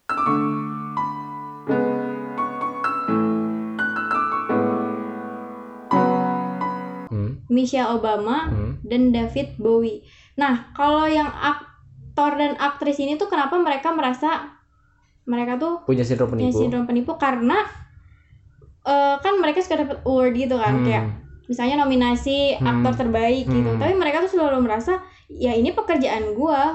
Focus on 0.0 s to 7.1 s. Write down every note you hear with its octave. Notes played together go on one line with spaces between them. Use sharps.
E6
D6
D3 A3 C#6
B5
C#3 G#3 B3
C#6
C#6
E6
A2 E3 A3
F#6
E6
E6
D6
C#6
A2 G#3 B3
C#3 F#3 B3 B5
B5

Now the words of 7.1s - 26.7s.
Hmm? Michelle Obama. Hmm? dan David Bowie. Nah kalau yang aktor dan aktris ini tuh kenapa mereka merasa mereka tuh punya sindrom punya penipu sindrom penipu? Karena eh, kan mereka suka dapat award gitu kan Hmm. kayak misalnya nominasi Hmm. aktor terbaik gitu. Hmm. tapi mereka tuh selalu merasa ya ini pekerjaan gua.